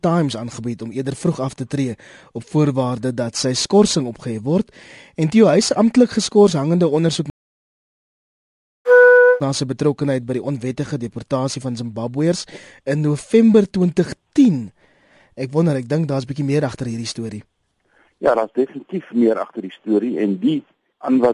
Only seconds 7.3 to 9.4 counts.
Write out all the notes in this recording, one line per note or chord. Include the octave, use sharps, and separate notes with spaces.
B4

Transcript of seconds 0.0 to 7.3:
Times aangebied om eerder vroeg af te tree op voorwaarde dat sy skorsing opgehef word en toe hy se amptelik geskort hangende ondersoek